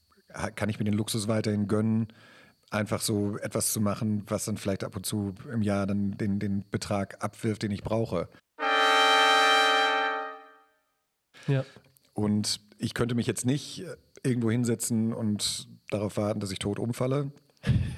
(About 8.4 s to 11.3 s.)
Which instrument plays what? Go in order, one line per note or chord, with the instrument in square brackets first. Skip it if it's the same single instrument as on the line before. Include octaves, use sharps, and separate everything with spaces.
[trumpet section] C#4 D4 A4 D#5 G5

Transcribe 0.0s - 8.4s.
kann ich mir den Luxus weiterhin gönnen, einfach so etwas zu machen, was dann vielleicht ab und zu im Jahr dann den, den Betrag abwirft, den ich brauche.